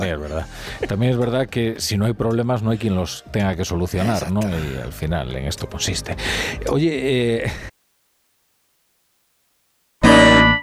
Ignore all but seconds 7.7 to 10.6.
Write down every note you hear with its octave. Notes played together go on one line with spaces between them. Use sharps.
A1 F#2 A#3 D4 D#4 D5 B5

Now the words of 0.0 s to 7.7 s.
También es verdad. También es verdad que si no hay problemas no hay quien los tenga que solucionar, ¿no? Y al final en esto consiste. Oye, eh,